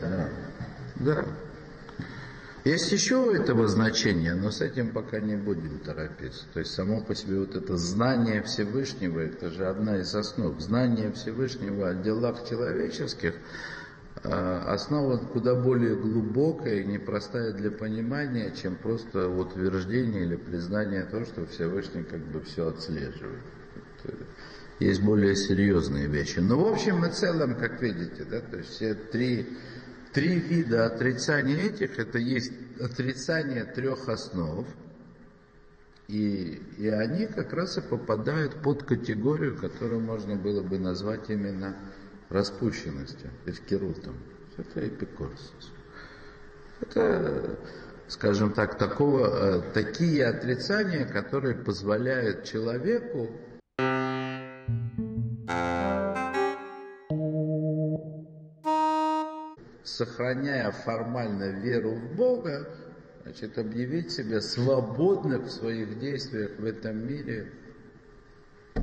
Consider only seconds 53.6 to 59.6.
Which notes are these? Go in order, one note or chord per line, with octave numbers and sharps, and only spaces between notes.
C3
A#2
A3
A#2
F2
G3
C4
C#4 G4
D#3
D#4